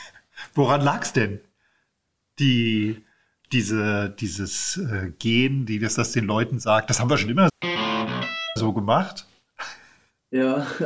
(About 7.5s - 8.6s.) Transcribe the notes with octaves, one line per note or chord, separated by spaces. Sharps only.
F3
A2 F4
B1
E5